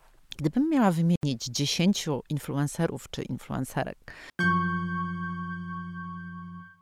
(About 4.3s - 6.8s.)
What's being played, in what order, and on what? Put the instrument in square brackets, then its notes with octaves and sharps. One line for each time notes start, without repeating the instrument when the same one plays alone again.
[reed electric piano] F#2 F3 [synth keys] C#6 G6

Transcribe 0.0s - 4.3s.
Gdybym miała wymienić 10 influencerów czy influencerek,